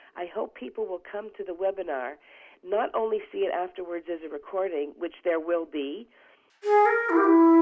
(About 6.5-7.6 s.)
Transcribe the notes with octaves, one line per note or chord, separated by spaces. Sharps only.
G#4
A#4
E4
G4
E4